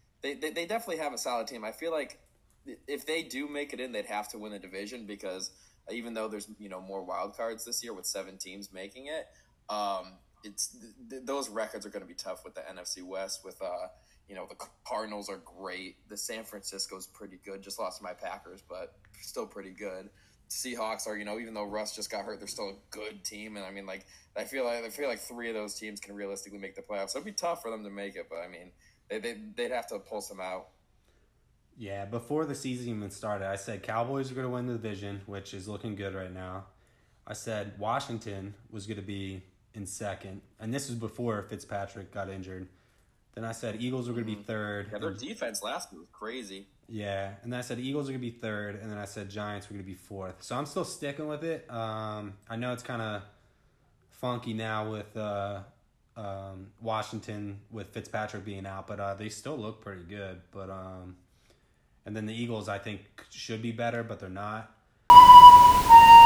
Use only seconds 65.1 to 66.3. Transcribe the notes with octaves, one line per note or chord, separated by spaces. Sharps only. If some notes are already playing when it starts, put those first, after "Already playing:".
Already playing: B5
A#5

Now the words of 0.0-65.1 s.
they, they, they definitely have a solid team. I feel like if they do make it in, they'd have to win the division because even though there's you know more wild cards this year with seven teams making it, um, it's th- th- those records are going to be tough with the NFC West with uh, You know, the Cardinals are great. The San Francisco's pretty good. Just lost my Packers, but still pretty good. Seahawks are, you know, even though Russ just got hurt, they're still a good team. And I mean, like, I feel like I feel like three of those teams can realistically make the playoffs. So it'd be tough for them to make it, but I mean, they, they they'd have to pull some out. Yeah, before the season even started, I said Cowboys are going to win the division, which is looking good right now. I said Washington was going to be in second, and this was before Fitzpatrick got injured. Then I said Eagles were going to be third. Yeah, their defense last year was crazy. Yeah, and then I said Eagles are going to be third, and then I said Giants were going to be fourth. So I'm still sticking with it. Um, I know it's kind of funky now with uh, um, Washington with Fitzpatrick being out, but uh, they still look pretty good. But um, and then the Eagles, I think, should be better, but they're not.